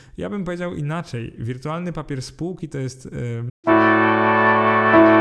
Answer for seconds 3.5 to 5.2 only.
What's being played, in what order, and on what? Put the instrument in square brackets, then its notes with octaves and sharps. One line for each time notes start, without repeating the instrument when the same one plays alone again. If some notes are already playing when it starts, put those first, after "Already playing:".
[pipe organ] A2 A3 F#4 A4 D5 [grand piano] E4
[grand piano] E4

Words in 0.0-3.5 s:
Ja bym powiedział inaczej. Wirtualny papier spółki to jest